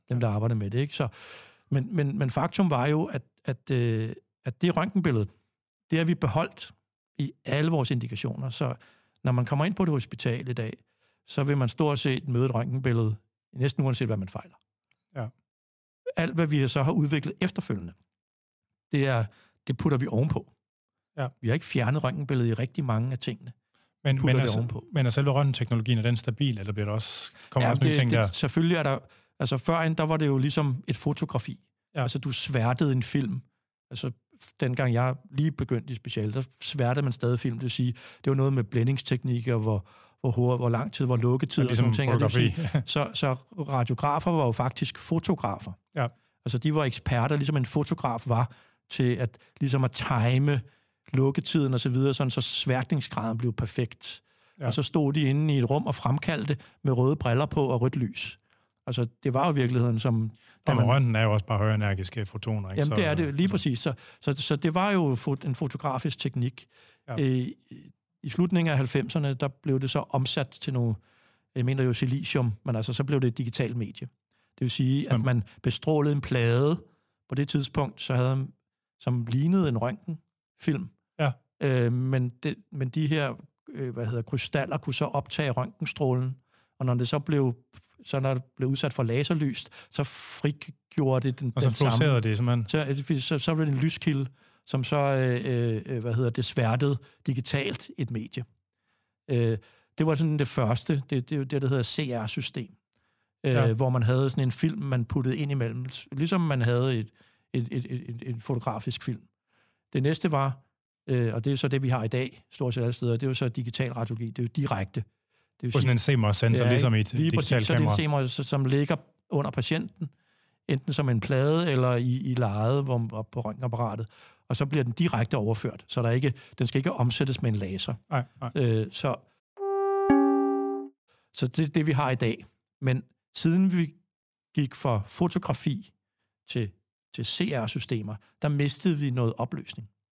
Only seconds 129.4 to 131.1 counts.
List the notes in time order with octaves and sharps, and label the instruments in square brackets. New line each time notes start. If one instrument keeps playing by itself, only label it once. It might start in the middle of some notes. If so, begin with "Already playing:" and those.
[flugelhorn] G4
[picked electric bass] C#4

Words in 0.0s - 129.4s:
dem der arbejdede med det. Ikke? Så, men, men, men faktum var jo, at, at, øh, at det røntgenbillede, det har vi beholdt i alle vores indikationer. Så når man kommer ind på det hospital i dag, så vil man stort set møde et røntgenbillede, næsten uanset hvad man fejler. Alt, hvad vi så har udviklet efterfølgende, det, er, det putter vi ovenpå. Ja. Vi har ikke fjernet røntgenbilledet i rigtig mange af tingene. Men, men, altså, ovenpå. men er selve røntgenteknologien, er den stabil, eller bliver der også, kommer Ja, også nye det, ting det, der? Selvfølgelig er der... Altså førhen, der var det jo ligesom et fotografi. Ja. Altså du sværtede en film. Altså dengang jeg lige begyndte i special, der sværtede man stadig film. Det vil sige, det var noget med blændingsteknikker, hvor, hvor, hurtigt, hvor lang tid, hvor lukketid ligesom og sådan nogle ting. Og det sige, så, så radiografer var jo faktisk fotografer. Ja. Altså de var eksperter, ligesom en fotograf var, til at, ligesom at time lukketiden og så videre, sådan, så sværtningsgraden blev perfekt. Ja. Og så stod de inde i et rum og fremkaldte med røde briller på og rødt lys. Altså, det var jo virkeligheden som... Og med røntgen er jo også bare højenergiske fotoner, ikke? Jamen, det er det lige præcis. Så, så, så det var jo en fotografisk teknik. Ja. Øh, I slutningen af 90'erne, der blev det så omsat til nogle, jeg mener jo silicium, men altså så blev det et digitalt medie. Det vil sige, at man bestrålede en plade på det tidspunkt, så havde som lignede en røntgenfilm. Ja. Øh, men, det, men de her øh, hvad hedder, krystaller kunne så optage røntgenstrålen, og når det så blev, så når det blev udsat for laserlys, så frigjorde det den, Og så den samme det simpelthen. så, så, så blev det en lyskilde, som så, øh, øh, hvad hedder det, sværtede digitalt et medie. Øh, det var sådan det første, det, det, det der hedder CR-system, øh, Ja. hvor man havde sådan en film, man puttede ind imellem, ligesom man havde et, et, et, et, et, et fotografisk film. Det næste var, øh, og det er så det, vi har i dag, stort set alle steder, det er jo så digital radiologi, det er jo direkte. Det På sådan en CMOS-sensor, Ja, ligesom i et Lige digitalt præcis, så det er kamera. en CMOS, som ligger under patienten, enten som en plade eller i, i lejet hvor, op på røntgenapparatet, og så bliver den direkte overført, så der ikke, den skal ikke omsættes med en laser. Nej, nej. Øh, så,